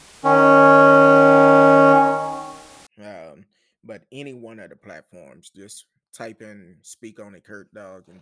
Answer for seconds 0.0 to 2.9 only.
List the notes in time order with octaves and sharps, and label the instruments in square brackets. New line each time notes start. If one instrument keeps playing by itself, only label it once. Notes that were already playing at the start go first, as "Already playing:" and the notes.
[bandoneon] D#3 C#4